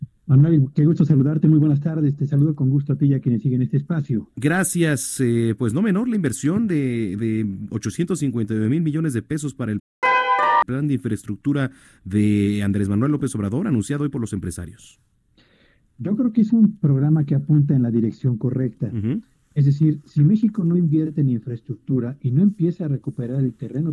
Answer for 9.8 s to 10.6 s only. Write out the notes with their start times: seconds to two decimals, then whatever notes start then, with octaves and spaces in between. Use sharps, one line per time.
10.03 B4 G5
10.38 D5 A#5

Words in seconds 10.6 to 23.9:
plan de infraestructura de Andrés Manuel López Obrador, anunciado hoy por los empresarios. Yo creo que es un programa que apunta en la dirección correcta. Es decir, si México no invierte en infraestructura y no empieza a recuperar el terreno